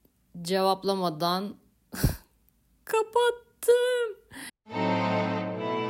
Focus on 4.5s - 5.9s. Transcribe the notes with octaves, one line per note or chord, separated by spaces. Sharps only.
A2 F#3 C4 D#4 A4
B2 A3 E4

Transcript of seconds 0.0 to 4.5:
cevaplamadan kapattım.